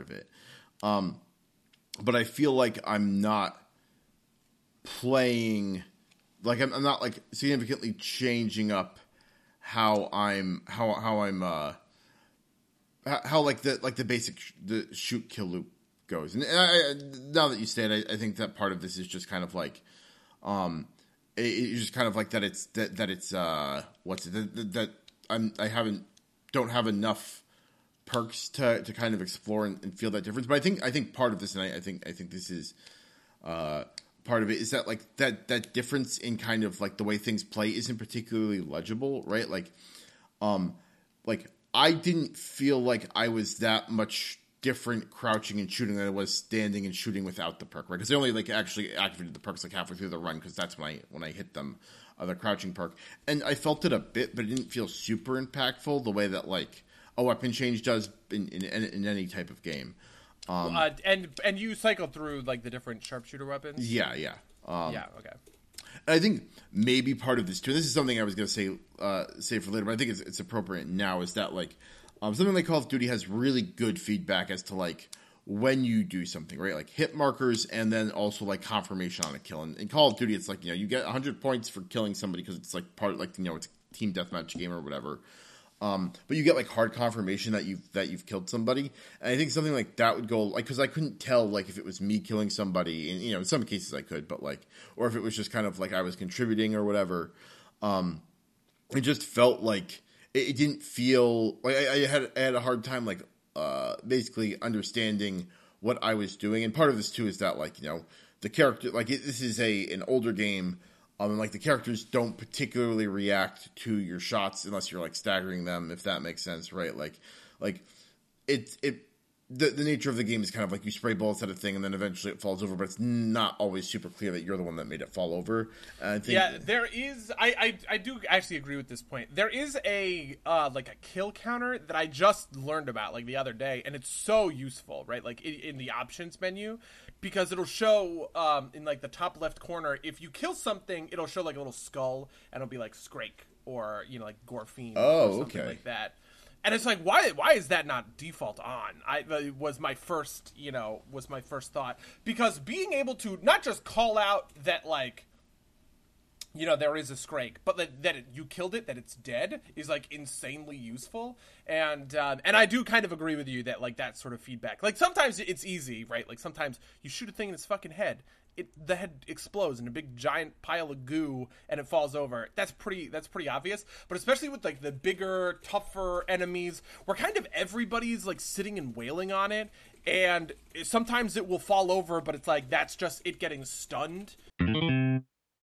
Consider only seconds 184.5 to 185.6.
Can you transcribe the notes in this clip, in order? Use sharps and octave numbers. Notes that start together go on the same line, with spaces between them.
F2
A2
D#3
E3
C3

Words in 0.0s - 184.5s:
of it. Um, but I feel like I'm not playing like I'm, I'm not like significantly changing up how I'm how how I'm uh how, like the like the basic sh- the shoot kill loop goes. And, and I, I, now that you say it, I, I think that part of this is just kind of like um it, it's just kind of like that it's that that it's uh what's it that, that, I'm I haven't don't have enough perks to to kind of explore and, and feel that difference. But I think I think part of this, and I, I think I think this is uh, part of it, is that like that that difference in kind of like the way things play isn't particularly legible, right? Like, um, like I didn't feel like I was that much different crouching and shooting than I was standing and shooting without the perk, right? Because I only like actually activated the perks like halfway through the run because that's when I when I hit them, uh, the crouching perk, and I felt it a bit, but it didn't feel super impactful the way that like a weapon change does in in, in any type of game. Um, uh, and and you cycle through like the different sharpshooter weapons. yeah, yeah. Um, yeah. Okay. I think maybe part of this too. This is something I was going to say uh, say for later, but I think it's, it's appropriate now. Is that like um, something like Call of Duty has really good feedback as to like when you do something, right? Like hit markers, and then also like confirmation on a kill. And in Call of Duty, it's like you know you get 100 points for killing somebody because it's like part like you know it's team deathmatch game or whatever. Um, but you get like hard confirmation that you've that you've killed somebody, and I think something like that would go like because I couldn't tell like if it was me killing somebody, and you know in some cases I could, but like or if it was just kind of like I was contributing or whatever. Um, it just felt like it, it didn't feel like I, I had I had a hard time like uh, basically understanding what I was doing, and part of this too is that like you know the character like it, this is a an older game um, and like the characters don't particularly react to your shots unless you're like staggering them, if that makes sense, right? Like, like it it the the nature of the game is kind of like you spray bullets at a thing and then eventually it falls over, but it's not always super clear that you're the one that made it fall over. And I think Yeah, there is. I, I I do actually agree with this point. There is a uh, like a kill counter that I just learned about like the other day, and it's so useful, right? Like in, in the options menu, because it'll show um, in like the top left corner if you kill something, it'll show like a little skull, and it'll be like Scrake or you know like Gorefiend Oh, or something okay. like that. And it's like, why? Why is that not default on? I uh, was my first, you know, was my first thought because being able to not just call out that like you know there is a scrake but that, that it, you killed it that it's dead is like insanely useful and um, and i do kind of agree with you that like that sort of feedback like sometimes it's easy right like sometimes you shoot a thing in its fucking head it the head explodes in a big giant pile of goo and it falls over that's pretty that's pretty obvious but especially with like the bigger tougher enemies where kind of everybody's like sitting and wailing on it and sometimes it will fall over but it's like that's just it getting stunned